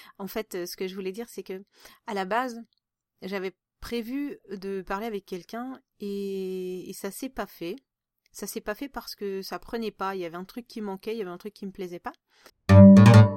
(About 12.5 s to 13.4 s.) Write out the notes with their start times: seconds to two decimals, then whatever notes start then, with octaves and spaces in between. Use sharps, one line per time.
12.69 G2
12.97 A2
13.06 A#2
13.14 A2